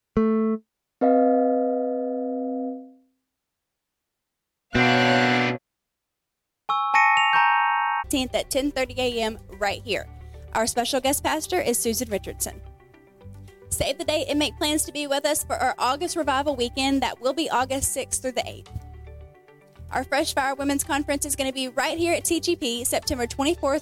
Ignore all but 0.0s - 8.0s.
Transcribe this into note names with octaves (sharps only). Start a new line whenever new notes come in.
A3
C4 B4 D#5 F5
B2 B3 C4 D4 C#5 F5 F#6
G#5 C#6 E6
G#5 A5 C#6 A#6 C#7 D#7
F7
G#5 A#5 C#6 G6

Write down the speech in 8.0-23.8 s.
18th at 10:30 a.m. right here. Our special guest pastor is Susan Richardson. Save the date and make plans to be with us for our August revival weekend that will be August 6th through the 8th. Our Fresh Fire Women's Conference is going to be right here at TGP September 24th